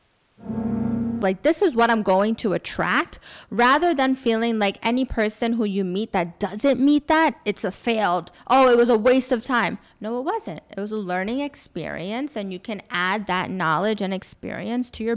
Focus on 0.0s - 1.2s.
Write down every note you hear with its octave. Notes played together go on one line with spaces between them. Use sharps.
C#2 G2 C3 F#3 A3 A#3